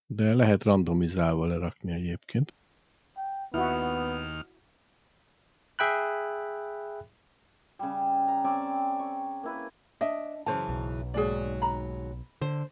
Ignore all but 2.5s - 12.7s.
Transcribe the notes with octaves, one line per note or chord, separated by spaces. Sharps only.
G5
D#2 B3 E4 F#4 F6
G#4 E5 G5 B5 F#6
C#3 G3
A#5
C4 C#4 D5 G#5
C#6
A#3 E4 B4
D4 D#5 E5
F#2 C#3 E3 C5 A5
B1
D#2 G#2 F#3 G#4 D5
A#5 B5
D3 C5